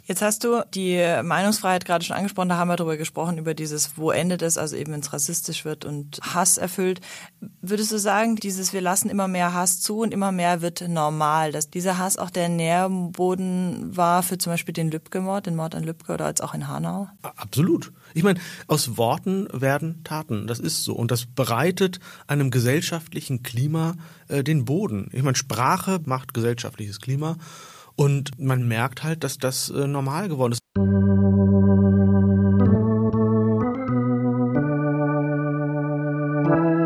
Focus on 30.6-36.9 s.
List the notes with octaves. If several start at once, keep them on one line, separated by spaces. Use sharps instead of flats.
G2 G3
B3
A2 A3
A2 A3
B3
C4
B2 B3
D3 D4
E3 E4